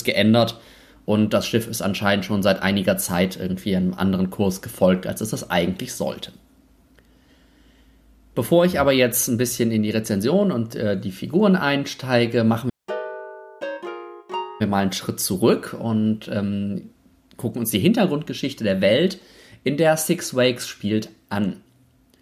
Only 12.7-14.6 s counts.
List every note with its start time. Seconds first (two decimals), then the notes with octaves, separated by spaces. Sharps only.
12.88 G4 A4 B4 D#5
13.61 D#4 C5 C#5
13.82 F4 G#4 A#4
14.29 F#4 G#4 A#5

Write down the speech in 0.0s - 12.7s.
geändert und das Schiff ist anscheinend schon seit einiger Zeit irgendwie einem anderen Kurs gefolgt, als es das eigentlich sollte. Bevor ich aber jetzt ein bisschen in die Rezension und äh, die Figuren einsteige, machen